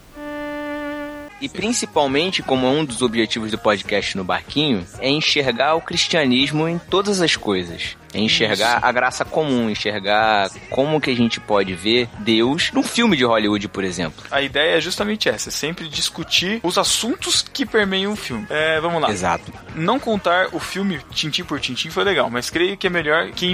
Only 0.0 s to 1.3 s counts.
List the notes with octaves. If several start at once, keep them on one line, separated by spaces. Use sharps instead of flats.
D4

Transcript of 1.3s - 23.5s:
e principalmente, como um dos objetivos do podcast no Barquinho, é enxergar o cristianismo em todas as coisas. É enxergar a graça comum, enxergar como que a gente pode ver Deus num filme de Hollywood, por exemplo. A ideia é justamente essa, sempre discutir os assuntos que permeiam o filme. É, vamos lá. Exato. Não contar o filme tintim por tintim foi legal, mas creio que é melhor quem